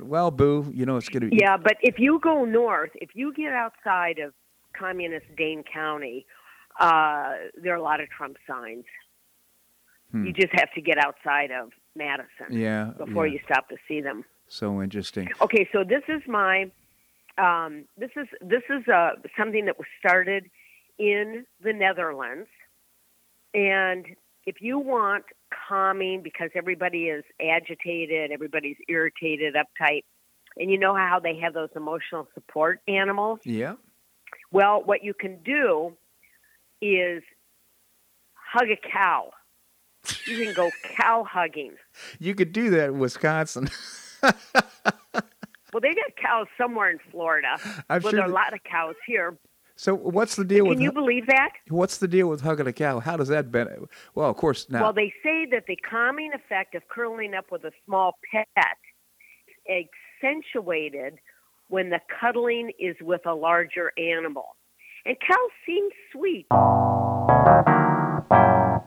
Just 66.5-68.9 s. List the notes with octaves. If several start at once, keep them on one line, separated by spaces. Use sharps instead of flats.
G2 B2
D2 B2 C#4
D#2 A#2 D#3 F#3 G3
D3 D#3 F3 F#3 A#3 E4
F#2 A#2 G3 C#4 E4 G5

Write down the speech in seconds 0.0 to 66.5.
Well, Boo, you know it's going to be. Yeah, but if you go north, if you get outside of communist Dane County, uh, there are a lot of Trump signs. Hmm. You just have to get outside of Madison Yeah. before yeah. you stop to see them. So interesting. Okay, so this is my um, this is this is uh, something that was started in the Netherlands, and if you want calming because everybody is agitated, everybody's irritated, uptight, and you know how they have those emotional support animals. Yeah. Well, what you can do is hug a cow. You can go cow hugging. You could do that in Wisconsin. Well, they got cows somewhere in Florida. I'm well, sure there are a lot of cows here. So what's the deal with Can you believe that? what's the deal with hugging a cow? How does that benefit? Well, of course now. Well, they say that the calming effect of curling up with a small pet is accentuated when the cuddling is with a larger animal. And cows seem sweet.